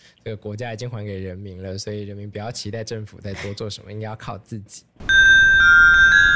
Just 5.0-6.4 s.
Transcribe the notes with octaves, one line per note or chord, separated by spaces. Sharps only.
G6
G6
F6
G6
G#6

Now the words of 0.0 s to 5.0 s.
这个国家已经还给人民了，所以人民不要期待政府再多做什么，应该要靠自己。